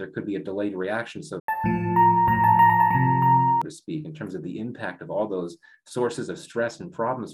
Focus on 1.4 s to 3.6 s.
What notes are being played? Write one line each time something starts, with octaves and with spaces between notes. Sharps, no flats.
A5
A2 F3
A#5
A2 F3 A#5
A5
A#5
A#5
A5
C3 F3 A#5
A#5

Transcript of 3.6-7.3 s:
to speak, in terms of the impact of all those sources of stress and problems